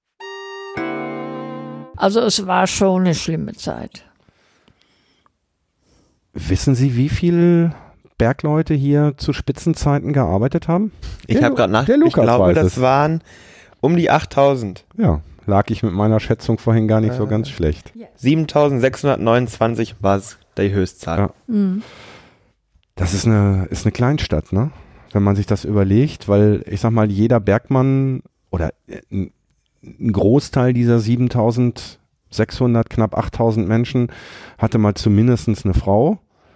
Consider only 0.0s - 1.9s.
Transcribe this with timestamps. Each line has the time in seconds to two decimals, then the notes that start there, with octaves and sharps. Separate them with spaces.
0.20 G4 A#5
0.77 D3 A#3 C4 E4 F#5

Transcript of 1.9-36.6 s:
Also es war schon eine schlimme Zeit. Wissen Sie, wie viel Bergleute hier zu Spitzenzeiten gearbeitet haben? Ich habe gerade nach, der ich glaube, das es. waren um die 8000. Ja, lag ich mit meiner Schätzung vorhin gar nicht so ganz schlecht. 7629 war es die Höchstzahl. Ja. Das ist eine, ist eine Kleinstadt, ne? Wenn man sich das überlegt, weil ich sag mal, jeder Bergmann oder äh, ein ein Großteil dieser 7600, knapp 8000 Menschen hatte mal zumindest eine Frau,